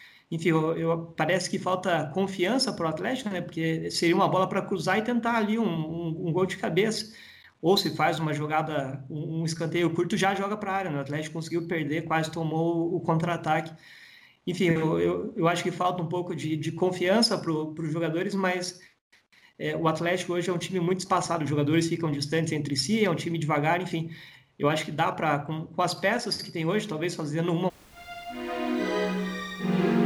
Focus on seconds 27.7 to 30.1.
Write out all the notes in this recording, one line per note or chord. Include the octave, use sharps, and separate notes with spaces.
F5
B3 D#4 F4
F#3 G#4 B4 D#5 G6 B6
D6 A#6
E3 F#3 A#3 F4 G4 G#4